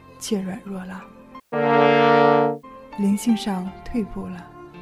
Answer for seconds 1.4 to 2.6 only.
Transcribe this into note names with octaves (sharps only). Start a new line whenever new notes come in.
D3 A#3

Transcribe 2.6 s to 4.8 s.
灵性上退步了。